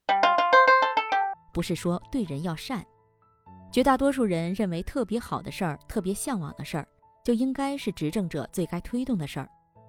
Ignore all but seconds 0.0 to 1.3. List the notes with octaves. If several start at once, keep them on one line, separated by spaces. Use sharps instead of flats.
G3
F4
F4
C5
C5
A4
A4
G4